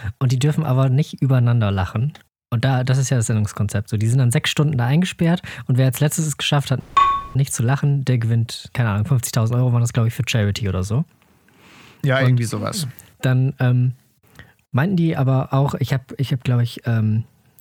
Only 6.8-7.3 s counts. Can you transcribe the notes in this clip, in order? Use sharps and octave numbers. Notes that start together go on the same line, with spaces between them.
C#6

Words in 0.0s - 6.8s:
und die dürfen aber nicht übereinander lachen. Und da, das ist ja das Sendungskonzept. So, die sind dann sechs Stunden da eingesperrt und wer als letztes es geschafft hat,